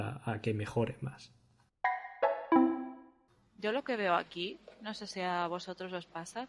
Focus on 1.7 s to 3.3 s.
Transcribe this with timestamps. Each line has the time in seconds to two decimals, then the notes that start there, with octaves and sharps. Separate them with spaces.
1.84 F#5 G5 B5 G#6 A#6 C7
2.22 B4 C#5 E5 G#5 A5
2.52 C4 E4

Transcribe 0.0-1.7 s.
a, a que mejore más.